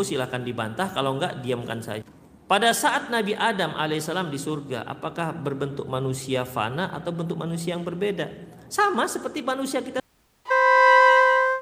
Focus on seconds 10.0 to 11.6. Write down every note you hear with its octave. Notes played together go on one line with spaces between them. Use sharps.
C5 B5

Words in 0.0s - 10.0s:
silahkan dibantah, kalau enggak diamkan saja. Pada saat Nabi Adam alaihissalam di surga, apakah berbentuk manusia fana atau bentuk manusia yang berbeda? Sama seperti manusia kita